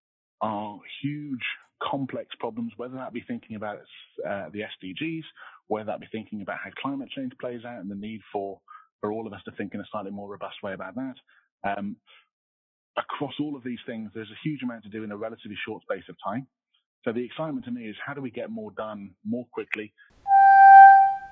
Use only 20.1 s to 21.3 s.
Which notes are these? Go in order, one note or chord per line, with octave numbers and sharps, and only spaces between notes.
G5